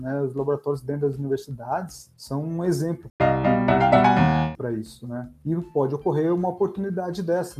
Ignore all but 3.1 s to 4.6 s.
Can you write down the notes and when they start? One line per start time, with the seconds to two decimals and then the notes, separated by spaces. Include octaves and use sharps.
3.20 C2 D#5 F5
3.44 B2 G3 D#5 F5
3.68 C2 E5 F#5
3.80 F5 G5
3.92 B2 G3 E5 F#5
4.04 F#5 G#5
4.17 D#2